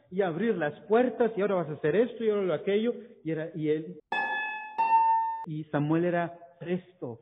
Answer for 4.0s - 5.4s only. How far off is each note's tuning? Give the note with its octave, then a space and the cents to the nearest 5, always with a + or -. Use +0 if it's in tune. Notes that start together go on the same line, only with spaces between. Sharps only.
A5 -40
A5 +45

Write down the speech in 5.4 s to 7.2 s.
y Samuel era presto